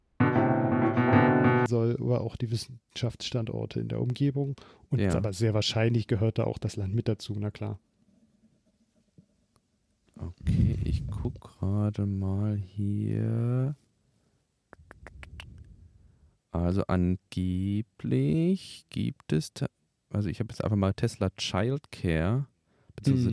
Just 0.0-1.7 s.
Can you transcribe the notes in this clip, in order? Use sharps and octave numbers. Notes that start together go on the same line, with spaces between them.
B2 D3
A2 C3
B2
A2
B2
C3
B2 D3
B2
B2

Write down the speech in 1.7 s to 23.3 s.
soll, oder auch die Wissenschaftsstandorte in der Umgebung. Und ja. aber sehr wahrscheinlich gehört da auch das Land mit dazu, na klar. Okay, ich gucke gerade mal hier. Also angeblich gibt es, also ich habe jetzt einfach mal Tesla Childcare, beziehungsweise